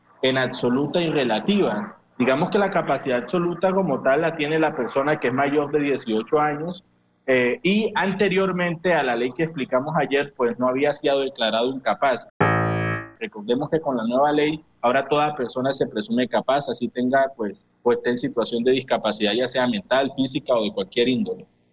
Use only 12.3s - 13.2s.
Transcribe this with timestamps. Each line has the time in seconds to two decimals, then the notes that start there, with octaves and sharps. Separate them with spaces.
12.41 A1